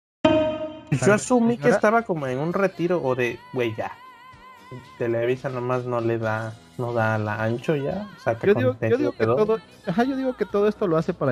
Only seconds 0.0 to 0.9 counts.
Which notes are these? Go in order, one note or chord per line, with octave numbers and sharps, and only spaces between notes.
D#4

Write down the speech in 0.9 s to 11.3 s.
Pues yo asumí que estaba como en un retiro o de, güey, ya. Televisa nomás no le da, no da la ancho ya. yo, digo, yo digo que todo, ajá, yo digo que todo esto lo hace para